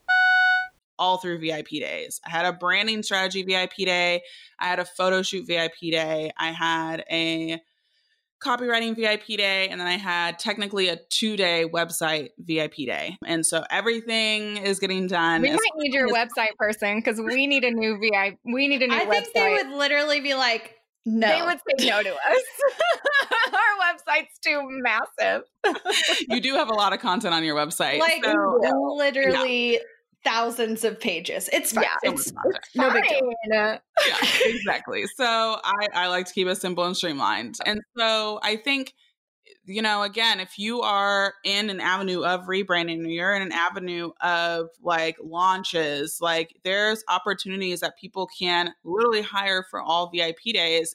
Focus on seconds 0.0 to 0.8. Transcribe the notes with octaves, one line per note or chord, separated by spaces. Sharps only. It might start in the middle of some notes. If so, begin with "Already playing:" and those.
F#5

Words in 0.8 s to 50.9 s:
all through VIP days. I had a branding strategy VIP day. I had a photo shoot VIP day. I had a copywriting VIP day, and then I had technically a two day website VIP day. And so everything is getting done. We might need your website person because we need a new VIP. We need a new I think they would literally be like, no. They would say no to us. Our website's too massive. you do have a lot of content on your website. Like so, literally yeah thousands of pages. It's fine. Yeah, it's, it's no big deal. yeah, exactly. So I, I like to keep it simple and streamlined. And so I think, you know, again, if you are in an avenue of rebranding you're in an avenue of like launches, like there's opportunities that people can literally hire for all VIP days